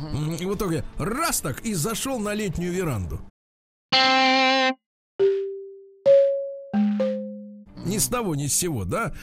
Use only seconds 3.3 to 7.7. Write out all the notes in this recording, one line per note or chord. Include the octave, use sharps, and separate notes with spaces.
C4
G4
C#5
G#3
C5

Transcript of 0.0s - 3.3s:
Угу. И в итоге раз так и зашел на летнюю веранду.